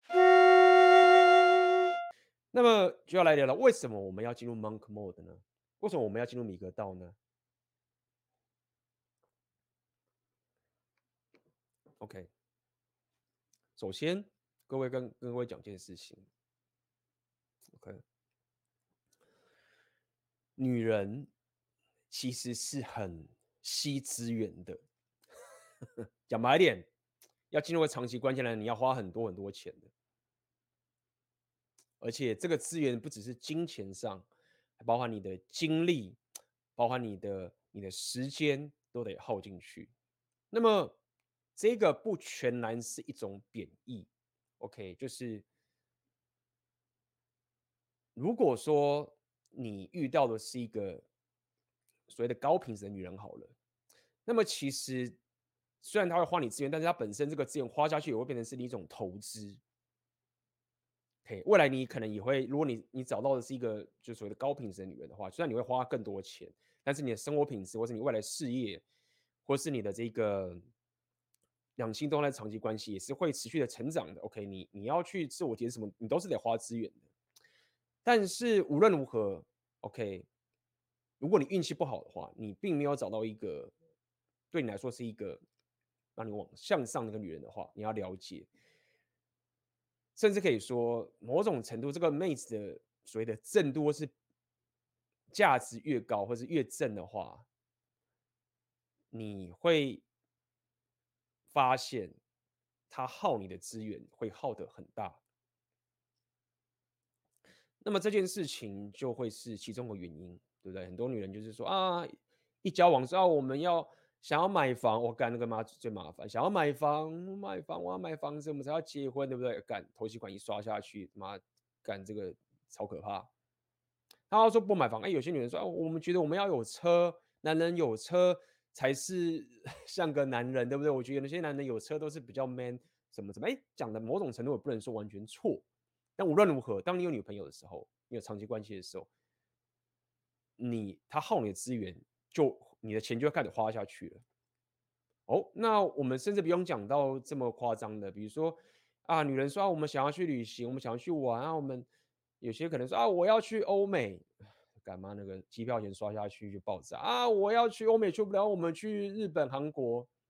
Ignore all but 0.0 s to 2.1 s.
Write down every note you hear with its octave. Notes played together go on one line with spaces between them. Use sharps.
F#4 F5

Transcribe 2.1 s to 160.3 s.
那么就要来聊聊，为什么我们要进入 monk mode 呢？为什么我们要进入米格道呢？OK，首先各位跟各位讲件事情。OK，女人其实是很吸资源的，讲白一点，要进入个长期关系呢，你要花很多很多钱的。而且这个资源不只是金钱上，还包含你的精力，包含你的你的时间都得耗进去。那么这个不全然是一种贬义，OK？就是如果说你遇到的是一个所谓的高品质的女人好了，那么其实虽然她会花你资源，但是她本身这个资源花下去也会变成是你一种投资。OK，未来你可能也会，如果你你找到的是一个就所谓的高品质的女人的话，虽然你会花更多钱，但是你的生活品质，或是你未来事业，或是你的这个两性动态长期关系，也是会持续的成长的。OK，你你要去自我提升什么，你都是得花资源的。但是无论如何，OK，如果你运气不好的话，你并没有找到一个对你来说是一个让你往向上的一个女人的话，你要了解，甚至可以说某种程度，这个妹子的所谓的正多是价值越高，或是越正的话，你会发现她耗你的资源会耗得很大。那么这件事情就会是其中的原因，对不对？很多女人就是说啊，一交往之后我们要想要买房，我干那个妈最麻烦，想要买房买房，我要买房子，我们才要结婚，对不对？干头期款一刷下去，妈干这个超可怕。他要说不买房，哎，有些女人说，我们觉得我们要有车，男人有车才是像个男人，对不对？我觉得那些男人有车都是比较 man，怎么怎么，哎，讲的某种程度也不能说完全错。但无论如何，当你有女朋友的时候，你有长期关系的时候，你他耗你的资源，就你的钱就要开始花下去了。哦，那我们甚至不用讲到这么夸张的，比如说啊，女人说，我们想要去旅行，我们想要去玩啊，我们有些可能说啊，我要去欧美，干嘛那个机票钱刷下去就爆炸啊，我要去欧美去不了，我们去日本、韩国，